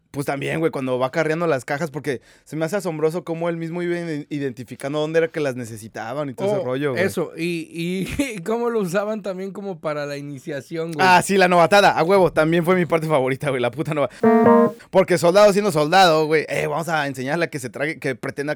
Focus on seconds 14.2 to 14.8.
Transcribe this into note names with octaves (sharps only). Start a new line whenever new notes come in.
A3 A#3
G#3 A#3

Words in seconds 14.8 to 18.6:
Porque soldado siendo soldado, güey, eh, vamos a enseñarle a que se trague, que pretenda